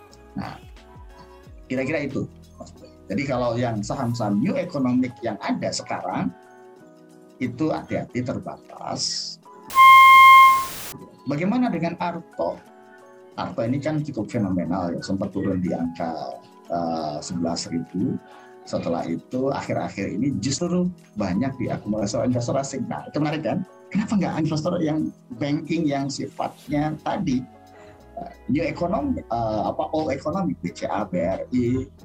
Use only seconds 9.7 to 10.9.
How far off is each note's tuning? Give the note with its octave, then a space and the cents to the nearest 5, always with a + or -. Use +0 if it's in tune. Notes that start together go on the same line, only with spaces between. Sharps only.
C6 +25